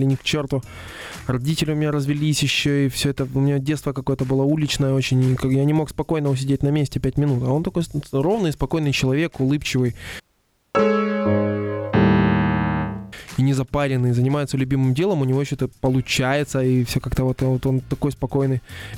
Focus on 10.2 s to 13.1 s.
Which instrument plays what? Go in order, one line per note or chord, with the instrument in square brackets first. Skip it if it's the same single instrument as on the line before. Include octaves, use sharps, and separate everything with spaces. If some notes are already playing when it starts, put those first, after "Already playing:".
[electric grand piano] G#3 C#5 [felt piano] A4 E6
[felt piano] G#2
[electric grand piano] D#2 [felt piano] A2 G3